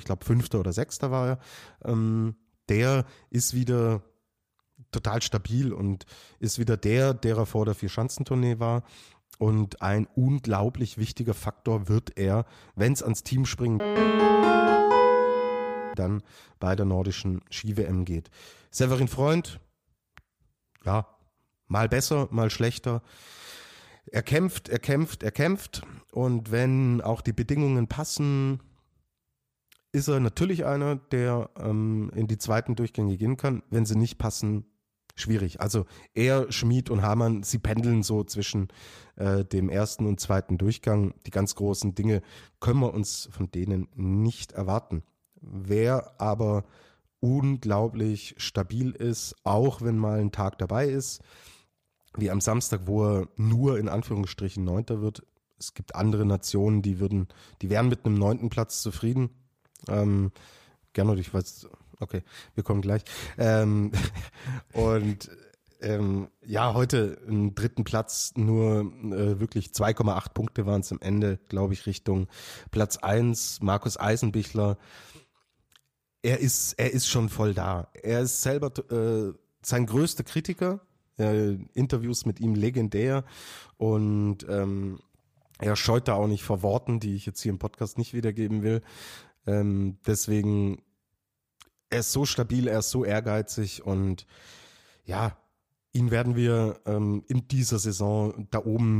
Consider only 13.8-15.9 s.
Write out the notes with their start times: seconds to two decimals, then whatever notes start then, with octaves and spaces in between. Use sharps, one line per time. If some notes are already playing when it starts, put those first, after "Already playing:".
Already playing: G#3
13.96 A3
14.19 G#4
14.43 F4
14.67 G#4
14.91 B4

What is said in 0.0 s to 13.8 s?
Ich glaube, fünfter oder sechster war er. Ähm, der ist wieder total stabil und ist wieder der, der er vor der Vier-Schanzentournee war. Und ein unglaublich wichtiger Faktor wird er, wenn es ans Teamspringen